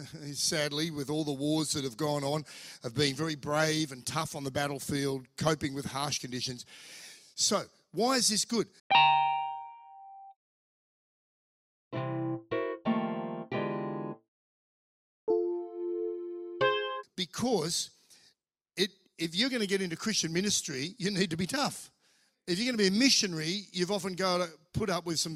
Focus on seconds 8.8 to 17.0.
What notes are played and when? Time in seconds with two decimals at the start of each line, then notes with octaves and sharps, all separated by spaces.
8.91 G5 A#5
11.93 C3 D#3 E3 G3 E4 C5
12.51 E4 F#4 A#4 C5
12.85 D#3 F3 G3 A3 A#3 C4
13.52 D3 E3 G#3 B3 F4 G4
15.28 F4 A4
16.61 G#4 C5 G#6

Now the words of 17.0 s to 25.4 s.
Because it, if you're going to get into Christian ministry, you need to be tough. If you're going to be a missionary, you've often got to put up with some